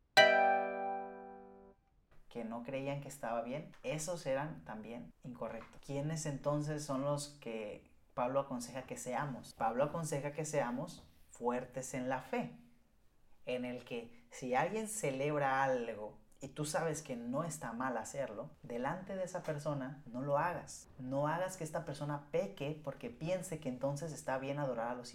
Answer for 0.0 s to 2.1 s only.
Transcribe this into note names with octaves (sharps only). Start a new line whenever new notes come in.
G3 B3 D#5 E5 G5 B6 F#7